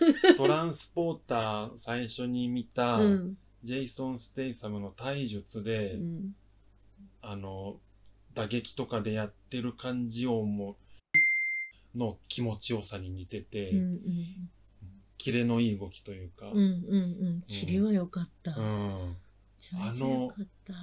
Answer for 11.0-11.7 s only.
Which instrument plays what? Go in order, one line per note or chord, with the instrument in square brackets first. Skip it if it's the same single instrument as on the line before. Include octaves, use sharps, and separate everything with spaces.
[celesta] C7